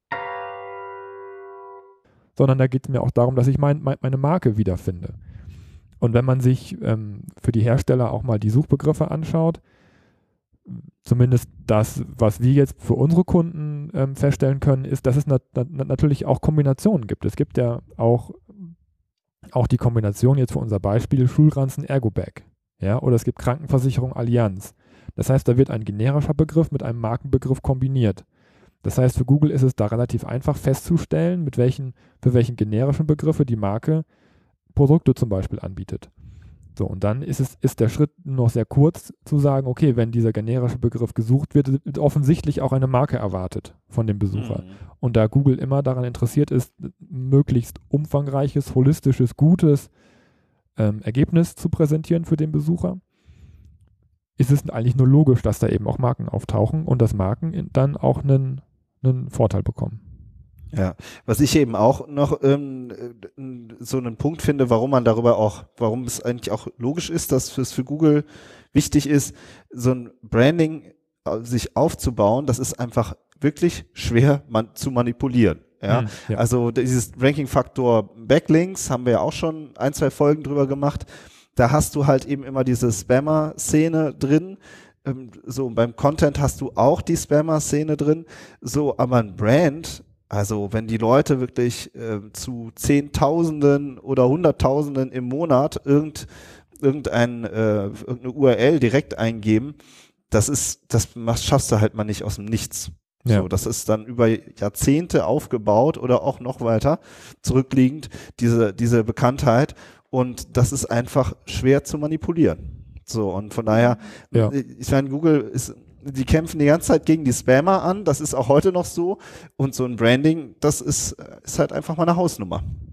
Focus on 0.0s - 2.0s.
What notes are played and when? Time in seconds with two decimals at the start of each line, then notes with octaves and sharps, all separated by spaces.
0.12 G4 B4 C#5 F5 A#5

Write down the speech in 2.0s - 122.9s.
sondern da geht es mir auch darum, dass ich mein, mein, meine Marke wiederfinde. Und wenn man sich ähm, für die Hersteller auch mal die Suchbegriffe anschaut, zumindest das, was wir jetzt für unsere Kunden ähm, feststellen können, ist, dass es nat nat natürlich auch Kombinationen gibt. Es gibt ja auch, auch die Kombination jetzt für unser Beispiel Schulranzen Ergobag. Ja, oder es gibt Krankenversicherung Allianz. Das heißt, da wird ein generischer Begriff mit einem Markenbegriff kombiniert. Das heißt, für Google ist es da relativ einfach festzustellen, mit welchen, für welchen generischen Begriffe die Marke Produkte zum Beispiel anbietet. So, und dann ist es, ist der Schritt noch sehr kurz zu sagen, okay, wenn dieser generische Begriff gesucht wird, wird offensichtlich auch eine Marke erwartet von dem Besucher. Mhm. Und da Google immer daran interessiert ist, möglichst umfangreiches, holistisches, gutes ähm, Ergebnis zu präsentieren für den Besucher, ist es eigentlich nur logisch, dass da eben auch Marken auftauchen und dass Marken dann auch einen, einen Vorteil bekommen. Ja, was ich eben auch noch ähm, so einen Punkt finde, warum man darüber auch, warum es eigentlich auch logisch ist, dass es für Google wichtig ist, so ein Branding äh, sich aufzubauen, das ist einfach wirklich schwer man, zu manipulieren. Ja? Mhm, ja. also dieses Ranking-Faktor Backlinks haben wir ja auch schon ein, zwei Folgen drüber gemacht. Da hast du halt eben immer diese Spammer-Szene drin, ähm, so beim Content hast du auch die Spammer-Szene drin, so aber ein Brand also wenn die Leute wirklich äh, zu Zehntausenden oder Hunderttausenden im Monat irgend, irgendein, äh, irgendeine URL direkt eingeben, das ist, das machst, schaffst du halt mal nicht aus dem Nichts. Ja. So, das ist dann über Jahrzehnte aufgebaut oder auch noch weiter zurückliegend, diese, diese Bekanntheit. Und das ist einfach schwer zu manipulieren. So, und von daher, ja. ich meine, Google ist die kämpfen die ganze Zeit gegen die Spammer an, das ist auch heute noch so. Und so ein Branding, das ist, ist halt einfach mal eine Hausnummer.